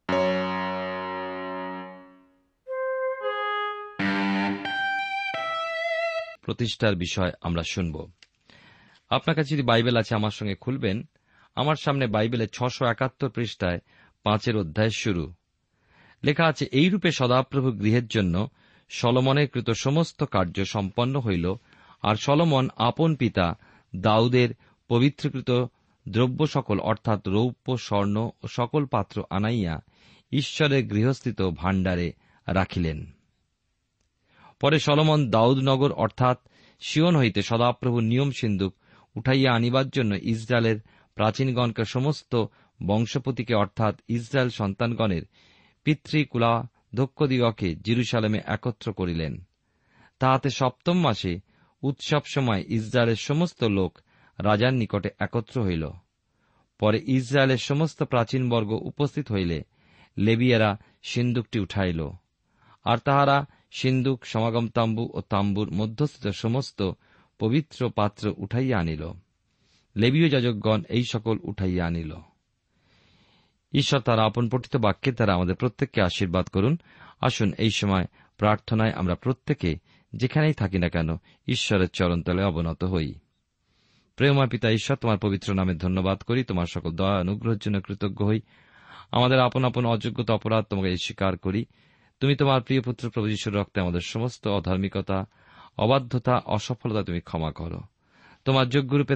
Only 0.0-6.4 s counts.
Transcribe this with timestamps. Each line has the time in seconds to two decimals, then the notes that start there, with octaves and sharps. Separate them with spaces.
0.09 F#2 C#5
2.68 C5
3.22 G#4
4.00 G2
4.65 G5
5.34 E5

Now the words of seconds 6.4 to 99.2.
প্রতিষ্ঠার বিষয় আমরা শুনব। আপনার কাছে যদি বাইবেল আছে আমার সঙ্গে খুলবেন, আমার সামনে বাইবেলের ছশো একাত্তর পৃষ্ঠায় পাঁচের অধ্যায় শুরু। লেখা আছে, এইরূপে সদাপ্রভু গৃহের জন্য সলমনের কৃত সমস্ত কার্য সম্পন্ন হইল, আর সলমন আপন পিতা দাউদের পবিত্রকৃত দ্রব্য সকল অর্থাৎ রৌপ্য, স্বর্ণ ও সকল পাত্র আনাইয়া ঈশ্বরের গৃহস্থিত ভাণ্ডারে রাখিলেন। পরে সলমন দাউদনগর, অর্থাৎ শিওন হইতে সদাপ্রভু নিয়ম সিন্ধুক উঠাইয়া আনিবার জন্য ইসরায়েলের প্রাচীনগণকে সমস্ত বংশপতিকে অর্থাৎ ইসরায়েল সন্তানগণের পিতৃকুলাধ্যক্ষদিগকে জিরুসালামে একত্র করিলেন। তাহাতে সপ্তম মাসে উৎসব সময় ইসরায়েলের সমস্ত লোক রাজার নিকটে একত্র হইল। পরে ইসরায়েলের সমস্ত প্রাচীনবর্গ উপস্থিত হইলে লেবিয়ারা সিন্দুকটি উঠাইল। আর তাহারা সিন্দুক সমাগম তাম্বু ও তাম্বুর মধ্যস্থিত সমস্ত পবিত্র পাত্র উঠাইয়া আনিল। লেবীয় যাজকগণ এই সকল উঠাইয়া আনিল। ঈশ্বর তারা আপন পঠিত বাক্যে তারা আমাদের প্রত্যেককে আশীর্বাদ করুন। আসুন এই সময় প্রার্থনায় আমরা প্রত্যেকে যেখানেই থাকি না কেন ঈশ্বরের চরণতলে অবনত হই। প্রেমময় পিতা, ঈশ্বর, তোমার পবিত্র নামে ধন্যবাদ করি। তোমার সকল দয়া, অনুগ্রহের জন্য কৃতজ্ঞ হই। আমাদের আপন আপন অযোগ্যতা, অপরাধ তোমাকে স্বীকার করি। তুমি তোমার প্রিয় পুত্র প্রভু যীশুর রক্তে আমাদের সমস্ত অধার্মিকতা, অবাধ্যতা, অসফলতা তুমি ক্ষমা করো। তোমার যোগ্যরূপে